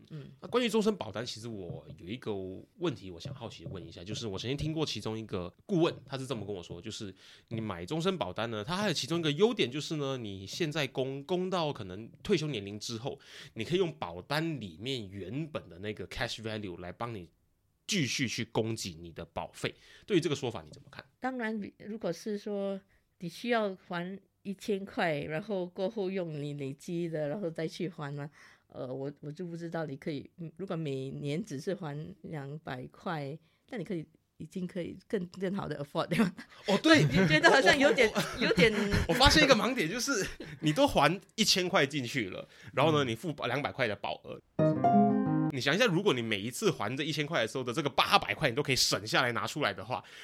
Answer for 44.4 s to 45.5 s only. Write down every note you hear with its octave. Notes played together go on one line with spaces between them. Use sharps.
D#3 D#5
C3
F5
G#3
C4
D#3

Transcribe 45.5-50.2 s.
你想一下，如果你每一次还这一千块的时候的这个八百块，你都可以省下来拿出来的话，